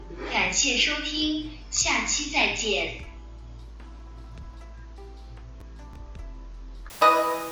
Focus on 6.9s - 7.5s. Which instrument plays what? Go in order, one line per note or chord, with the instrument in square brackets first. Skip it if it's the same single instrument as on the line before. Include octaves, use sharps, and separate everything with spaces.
[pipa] E3 B4 D#5